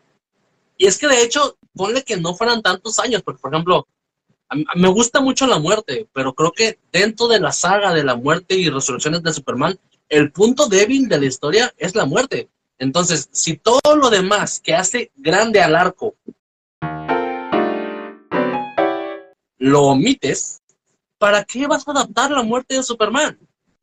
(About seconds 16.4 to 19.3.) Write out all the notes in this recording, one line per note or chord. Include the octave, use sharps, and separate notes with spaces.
D#2
C4 F4 A4 A#4 G5
G3 A3 D4 D#4 F4 F#4
D3 F#3 B3 C4 D5
G#5
E4 G4 C#5 D5 F#5